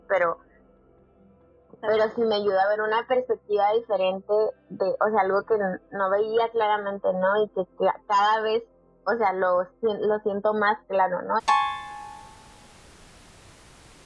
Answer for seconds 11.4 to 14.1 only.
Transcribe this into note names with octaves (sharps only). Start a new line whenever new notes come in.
G#5 A5 C6 C#6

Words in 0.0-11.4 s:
pero pero sí me ayuda a ver una perspectiva diferente de, o sea, algo que no veía claramente, ¿no? Y que ca- cada vez, o sea, lo, lo siento más claro, ¿no?